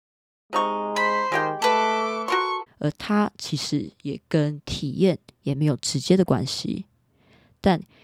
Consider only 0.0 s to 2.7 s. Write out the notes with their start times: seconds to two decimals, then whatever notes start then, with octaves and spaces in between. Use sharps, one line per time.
0.53 C3 G#3 D#4 C#6
0.96 C5 B5
1.32 D#3 G#3 G4 G5
1.62 A3 A4 B4 D6
2.28 F#4 A#4 C6 C#6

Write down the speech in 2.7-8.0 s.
而它其实也跟体验也没有直接的关系，但